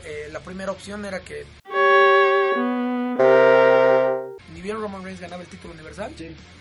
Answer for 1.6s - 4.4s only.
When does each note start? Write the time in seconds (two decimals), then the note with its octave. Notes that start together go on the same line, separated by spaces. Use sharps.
1.70 G4 C#5
2.55 B3
3.19 C3 G4 A#4